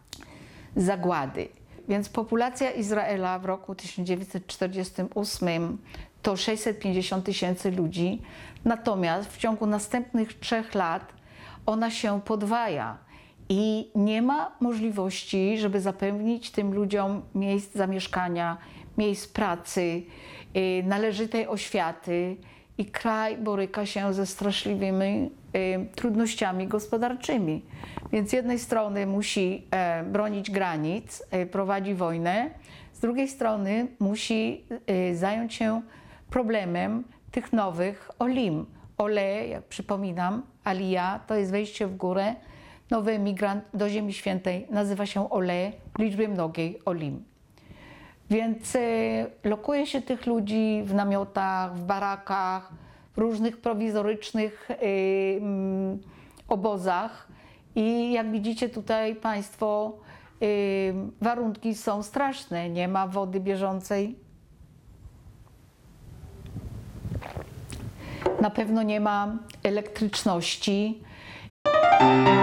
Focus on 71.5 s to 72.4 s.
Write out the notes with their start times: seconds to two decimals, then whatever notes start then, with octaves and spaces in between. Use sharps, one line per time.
71.66 D5
71.74 D#5
71.83 F5
71.92 G5
72.00 C3 A5
72.26 G3 A#5